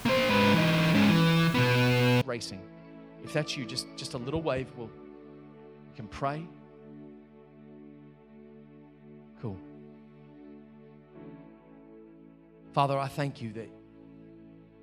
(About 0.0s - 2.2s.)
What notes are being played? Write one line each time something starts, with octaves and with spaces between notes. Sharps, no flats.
A#3 C5
G#2 B4
E3 D#4
G#2 C#4
E3
B2 B3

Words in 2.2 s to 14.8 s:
racing. If that's you, just, just a little wave. We'll, we can pray. Cool. Father, I thank you that